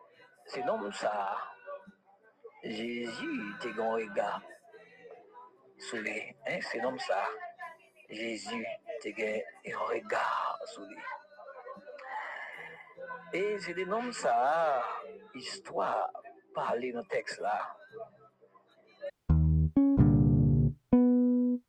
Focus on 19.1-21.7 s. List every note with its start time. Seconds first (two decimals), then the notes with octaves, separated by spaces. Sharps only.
19.30 D#2
19.77 C#4
19.97 C2 G2 A#2 D3
20.93 B3